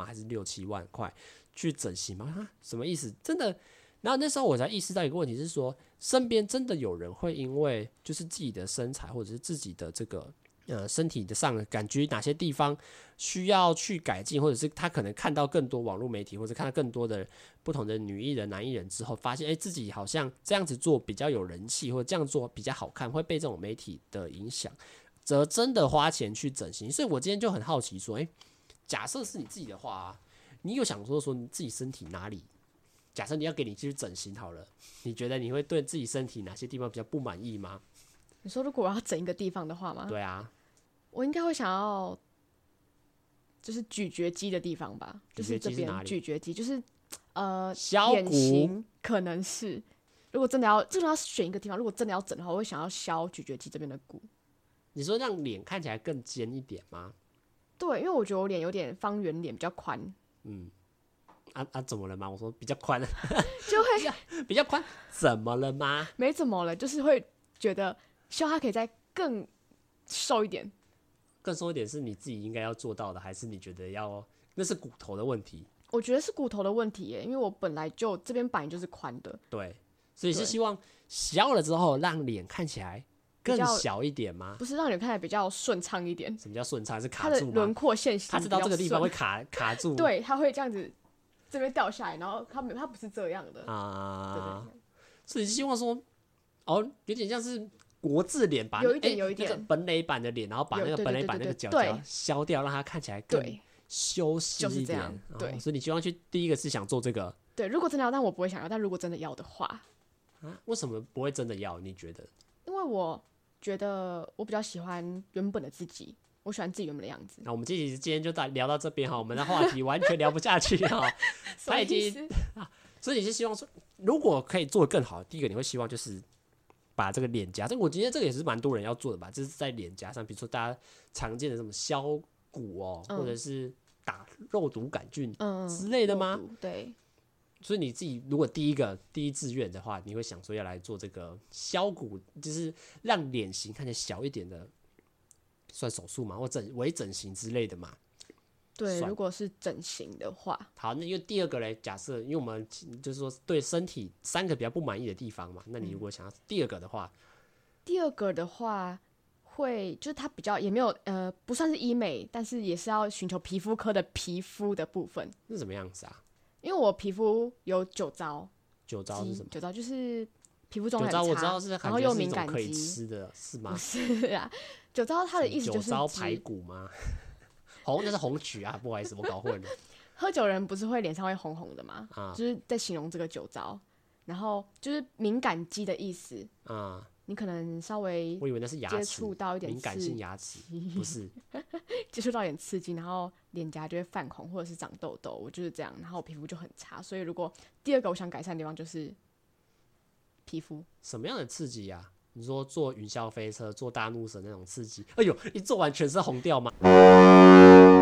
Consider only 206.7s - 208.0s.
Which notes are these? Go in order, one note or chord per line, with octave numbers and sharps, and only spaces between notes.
F#2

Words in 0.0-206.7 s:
还是六七万块去整形嘛？哈，什么意思？真的？然后那时候我才意识到一个问题是说，身边真的有人会因为就是自己的身材或者是自己的这个。呃，身体的上感觉哪些地方需要去改进，或者是他可能看到更多网络媒体，或者看到更多的不同的女艺人、男艺人之后，发现诶，自己好像这样子做比较有人气，或者这样做比较好看，会被这种媒体的影响，则真的花钱去整形。所以我今天就很好奇说，诶，假设是你自己的话啊，你有想说说你自己身体哪里？假设你要给你继续整形好了，你觉得你会对自己身体哪些地方比较不满意吗？你说如果我要整一个地方的话吗？对啊。我应该会想要，就是咀嚼肌的地方吧，就是这边咀嚼肌，就是呃，脸型可能是，如果真的要，真的要选一个地方，如果真的要整的话，我会想要削咀嚼肌这边的骨。你说让脸看起来更尖一点吗？对，因为我觉得我脸有点方圆脸比较宽。嗯，啊啊，怎么了吗？我说比较宽，就会 比较宽，怎么了吗？没怎么了，就是会觉得希望他可以再更瘦一点。更瘦一点是你自己应该要做到的，还是你觉得要那是骨头的问题？我觉得是骨头的问题耶，因为我本来就这边板就是宽的。对，所以是希望削了之后让脸看起来更小一点吗？不是让脸看起来比较顺畅一点。什么叫顺畅？是卡住吗？轮廓线型，他知道这个地方会卡卡住。对，他会这样子这边掉下来，然后他没他不是这样的啊。对对对，所以希望说哦，有点像是。国字脸吧有一点有一点、欸那个、本垒版的脸，然后把那个本垒版那个角角削掉，让它看起来更修饰一点。对，所以你希望去第一个是想做这个。对，如果真的要，但我不会想要。但如果真的要的话，啊，为什么不会真的要？你觉得？因为我觉得我比较喜欢原本的自己，我喜欢自己原本的样子。那我们这期今天就到聊到这边哈，我们的话题完全聊不下去哈。他已经啊，所以你是希望说，如果可以做得更好，第一个你会希望就是。把这个脸颊，这我觉得这个也是蛮多人要做的吧，就是在脸颊上，比如说大家常见的什么削骨哦，嗯、或者是打肉毒杆菌之类的吗？嗯、对。所以你自己如果第一个第一志愿的话，你会想说要来做这个削骨，就是让脸型看起来小一点的，算手术嘛，或整微整形之类的嘛？对，如果是整形的话，好，那因为第二个嘞，假设因为我们就是说对身体三个比较不满意的地方嘛，那你如果想要第二个的话，嗯、第二个的话会就是它比较也没有呃不算是医美，但是也是要寻求皮肤科的皮肤的部分。是什么样子啊？因为我皮肤有九糟，九糟是什么？九糟就是皮肤状态很差，我知道是，然后又敏感肌，可以吃的是吗？是啊，酒糟它的意思就是酒糟排骨吗？红那是红曲啊，不好意思，我搞混了。喝酒人不是会脸上会红红的吗？啊，就是在形容这个酒糟，然后就是敏感肌的意思啊。你可能稍微我以为那是牙齿接触到一点敏感性牙齿，不是接触到一点刺激，然后脸颊就会泛红或者是长痘痘，我就是这样，然后皮肤就很差。所以如果第二个我想改善的地方就是皮肤，什么样的刺激呀？你说坐云霄飞车、坐大怒神那种刺激，哎呦，一做完全身红掉吗？